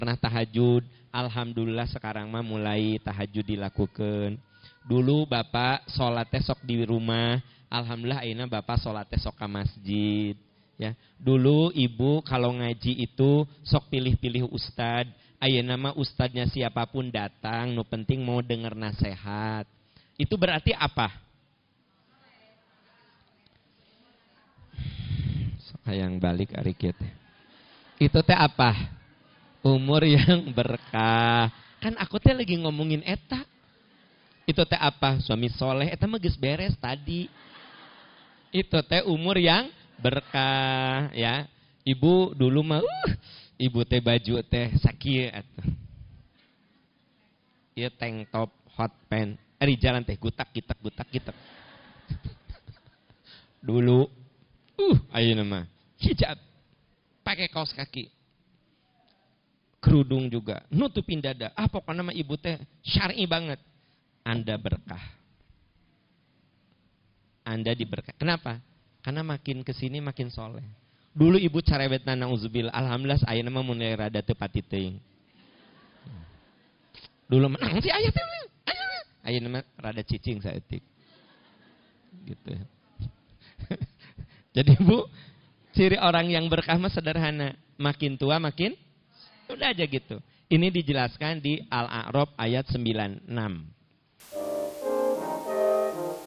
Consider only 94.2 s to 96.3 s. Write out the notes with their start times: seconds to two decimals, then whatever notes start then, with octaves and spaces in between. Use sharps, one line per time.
94.34 D2 G2 D#4 D5
94.82 A#3 C4 D4 G#4 C5
95.16 A2 D#3 F3 G3 C#4 D#4
95.46 A3 G4 C5 D#5
95.93 D#3 F3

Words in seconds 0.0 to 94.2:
pernah tahajud, alhamdulillah sekarang mah mulai tahajud dilakukan. Dulu bapak sholat sok di rumah, alhamdulillah akhirnya bapak sholat sok ke masjid. Ya, dulu ibu kalau ngaji itu sok pilih-pilih ustad. Ayah nama ustadnya siapa pun datang, no penting mau dengar nasihat. Itu berarti apa? Yang balik hari kita. Itu teh apa? Umur yang berkah. Kan aku teh lagi ngomongin eta. Itu teh apa? Suami soleh. Eta mah beres tadi. Itu teh umur yang berkah ya. Ibu dulu mah uh, ibu teh baju teh sakit. Ieu tank top hot pen. Eh, di jalan teh gutak gitak gutak gitak. dulu uh ayo nama hijab pakai kaos kaki kerudung juga nutupin dada ah pokoknya nama ibu teh syar'i banget anda berkah anda diberkah kenapa karena makin ke sini makin soleh. Dulu ibu cerewet nana uzubil. Alhamdulillah ayah nama mulai rada tepat itu. Dulu menang si ayah tuh. Ayah nama rada cicing saya itu. Gitu. Jadi bu, ciri orang yang berkah mah sederhana. Makin tua makin udah aja gitu. Ini dijelaskan di Al-A'raf ayat 96.